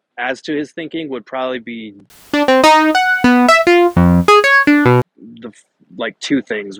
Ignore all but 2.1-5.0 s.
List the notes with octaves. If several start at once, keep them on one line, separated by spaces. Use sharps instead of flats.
D4
C4
D#4
F#5
B3
E5
F4
F2
G#4
C#5
D4
B2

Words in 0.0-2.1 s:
as to his thinking would probably be